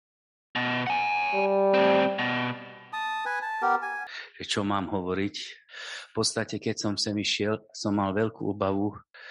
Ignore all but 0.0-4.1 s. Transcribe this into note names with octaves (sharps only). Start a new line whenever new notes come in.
B2
F#5 G#5
G3
A2 C4
B2
A5 D#6
B4 G#5
A5
B3 G4 A#4
G#5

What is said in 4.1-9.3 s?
že čo mám hovoriť. V podstate, keď som sem išiel, som mal veľkú obavu,